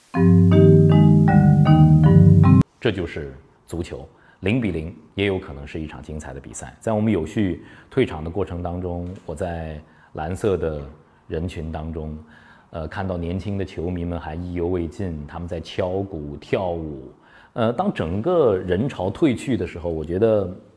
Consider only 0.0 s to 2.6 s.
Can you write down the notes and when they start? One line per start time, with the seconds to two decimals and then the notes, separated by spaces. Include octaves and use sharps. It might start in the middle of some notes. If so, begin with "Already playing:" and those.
0.14 G2 F3 C4
0.52 D#3 A#3 D#4 G4
0.90 D#3 G#3 D#4
1.28 D2 D3 G3
1.66 D#2 D#3 A#3 D#4
2.04 G2 D3 F3
2.43 C3 G3 C4